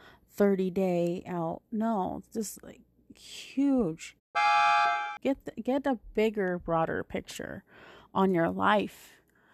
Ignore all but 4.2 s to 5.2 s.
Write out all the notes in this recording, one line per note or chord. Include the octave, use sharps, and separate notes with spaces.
F5 G#5 D6 E6 G6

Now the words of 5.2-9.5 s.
Get the, get a bigger, broader picture on your life.